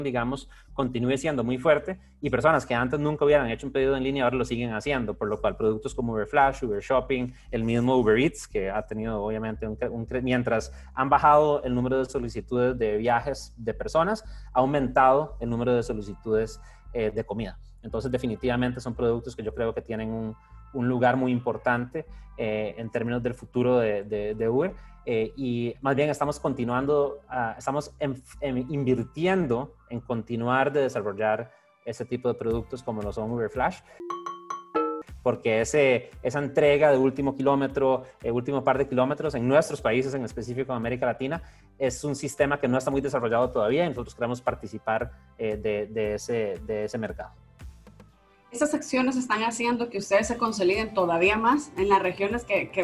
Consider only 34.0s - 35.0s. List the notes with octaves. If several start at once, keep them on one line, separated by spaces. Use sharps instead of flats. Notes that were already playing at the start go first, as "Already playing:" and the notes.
Already playing: F4
C#6
C#6
C#6
D#4 A#4 C#5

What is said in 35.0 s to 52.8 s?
porque ese, esa entrega de último kilómetro, eh, último par de kilómetros en nuestros países, en específico en América Latina, es un sistema que no está muy desarrollado todavía y nosotros queremos participar eh, de, de, ese, de ese mercado. ¿Estas acciones están haciendo que ustedes se consoliden todavía más en las regiones que, que